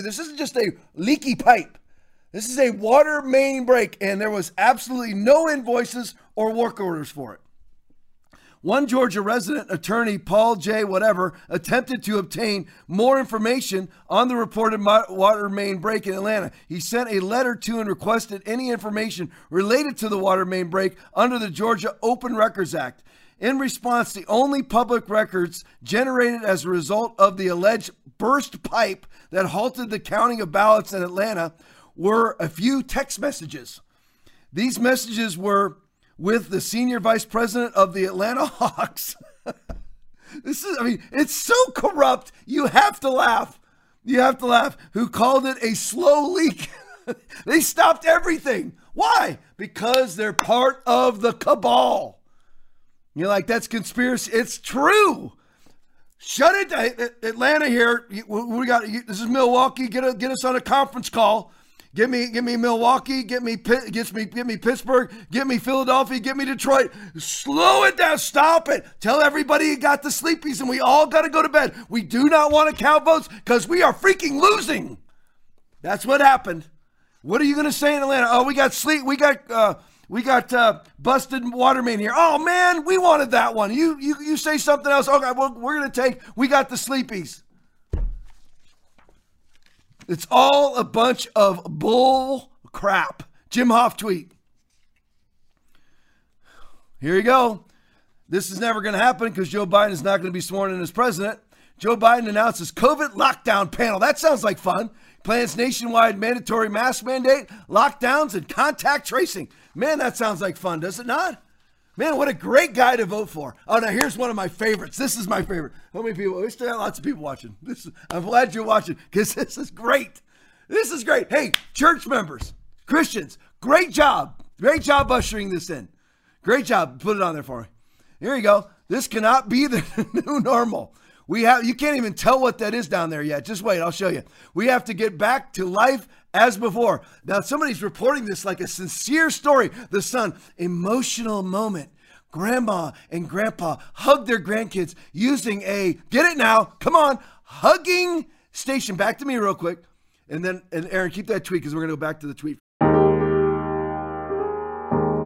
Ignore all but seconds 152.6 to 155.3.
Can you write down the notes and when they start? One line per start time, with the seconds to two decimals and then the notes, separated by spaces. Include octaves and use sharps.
152.81 D#2 D#3 G#3 D#4
152.94 G4
153.20 G4
154.29 G4
154.39 G#4
154.91 D#2 D#3 G#3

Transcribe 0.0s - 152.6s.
This isn't just a leaky pipe. This is a water main break and there was absolutely no invoices or work orders for it. One Georgia resident attorney, Paul J. Whatever, attempted to obtain more information on the reported water main break in Atlanta. He sent a letter to and requested any information related to the water main break under the Georgia Open Records Act. In response, the only public records generated as a result of the alleged burst pipe that halted the counting of ballots in Atlanta were a few text messages. These messages were with the senior vice president of the Atlanta Hawks. this is, I mean, it's so corrupt. You have to laugh. You have to laugh. Who called it a slow leak? they stopped everything. Why? Because they're part of the cabal. You're like, that's conspiracy. It's true. Shut it, Atlanta here. We got this is Milwaukee. Get a, get us on a conference call. Give me, give me Milwaukee. Get me, get me, get me Pittsburgh. Get me Philadelphia. Get me Detroit. Slow it down. Stop it. Tell everybody you got the sleepies, and we all got to go to bed. We do not want to count votes because we are freaking losing. That's what happened. What are you going to say in Atlanta? Oh, we got sleep. We got. Uh, we got uh, busted water main here. Oh man, we wanted that one. You you you say something else. Okay, well we're gonna take. We got the sleepies. It's all a bunch of bull crap. Jim Hoft tweet. Here you go. This is never going to happen because Joe Biden is not going to be sworn in as president. Joe Biden announces COVID lockdown panel. That sounds like fun. Plans nationwide mandatory mask mandate, lockdowns, and contact tracing. Man, that sounds like fun, does it not? Man, what a great guy to vote for. Oh, now here's one of my favorites. This is my favorite. How many people? We still have lots of people watching. This is, I'm glad you're watching because this is great. This is great. Hey, church members, Christians, great job. Great job ushering this in. Great job. Put it on there for me. Here you go. This cannot be the new normal. We have you can't even tell what that is down there yet. Just wait, I'll show you. We have to get back to life as before. Now somebody's reporting this like a sincere story. The son, emotional moment. Grandma and grandpa hug their grandkids using a get it now, come on, hugging station. Back to me real quick. And then and Aaron, keep that tweet because we're gonna go back to the tweet